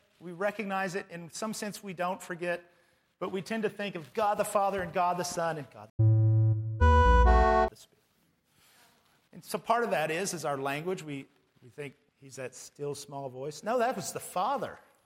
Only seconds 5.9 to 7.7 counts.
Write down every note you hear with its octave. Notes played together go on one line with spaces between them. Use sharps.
A2
D#2 B4
A#1
A3 F#4